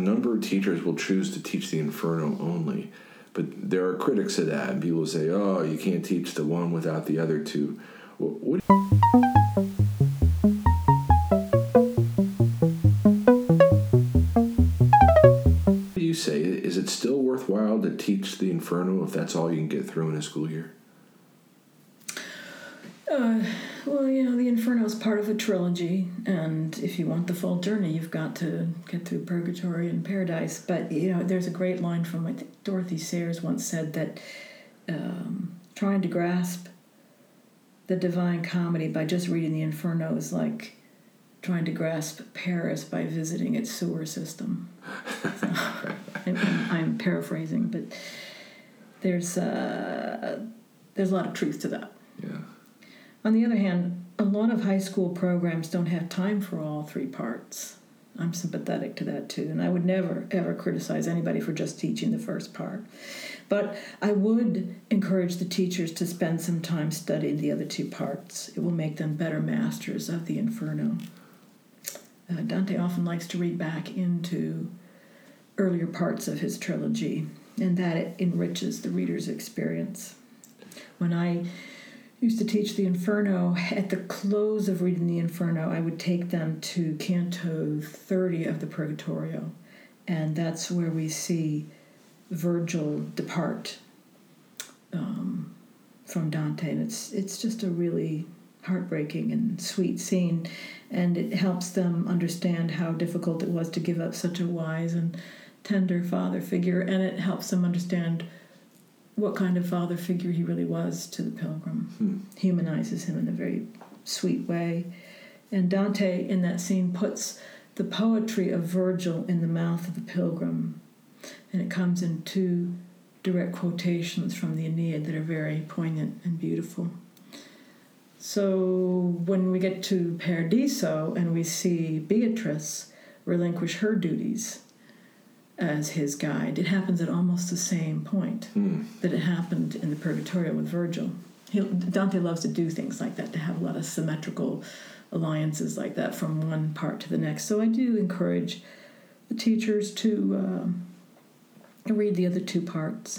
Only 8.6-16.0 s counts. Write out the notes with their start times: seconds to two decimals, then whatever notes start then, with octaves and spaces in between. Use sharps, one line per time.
8.70 G3 B5
8.92 G#2
9.03 A#5
9.14 B3
9.23 G5
9.35 G#2 G#5
9.57 G3
9.79 G#2
10.01 C#3
10.22 E2
10.44 G#3
10.66 E2 A#5
10.88 C#3 A#5
11.09 E2 G#5
11.31 G3 E5
11.53 A#2 C#5
11.75 A#3 B4
11.97 A#2
12.18 G3
12.40 A#2
12.62 E3
12.84 G#2
13.05 G#3
13.28 B3 B4
13.49 E3
13.60 C#5
13.72 G#2
13.93 B2
14.15 E2
14.36 A#3
14.58 E2
14.81 B2
14.93 G#5
15.01 E2 G5
15.08 E5
15.16 D#5
15.24 B2 C#5
15.46 E2
15.67 G3